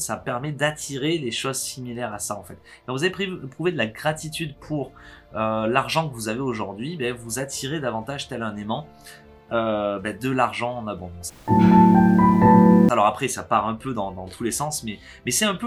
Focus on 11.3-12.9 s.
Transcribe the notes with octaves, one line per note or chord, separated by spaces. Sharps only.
A2 F#3 B3 A5
A5
G5
B5
A2 F#3 B3 A5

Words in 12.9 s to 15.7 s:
Alors après, ça part un peu dans, tous les sens, mais, mais c'est un peu